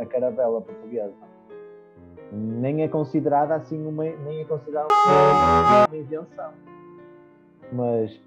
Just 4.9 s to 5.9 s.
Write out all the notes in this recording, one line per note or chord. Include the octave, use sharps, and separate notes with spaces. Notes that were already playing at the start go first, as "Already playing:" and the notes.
Already playing: G#4
D3 F#3
E2
B2 G#3